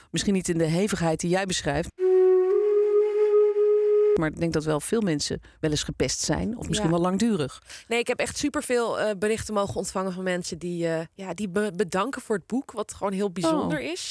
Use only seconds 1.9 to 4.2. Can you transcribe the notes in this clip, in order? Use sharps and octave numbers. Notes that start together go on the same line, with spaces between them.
F#4
G#4
G#4